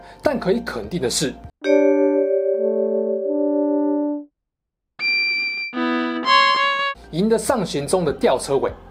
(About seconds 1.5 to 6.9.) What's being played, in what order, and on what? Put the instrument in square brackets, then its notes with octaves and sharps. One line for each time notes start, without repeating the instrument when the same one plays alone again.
[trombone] D4 [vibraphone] G4 C#5 D5
[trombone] A3
D4
[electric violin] D7
B3 E4
C#5 C6
C#5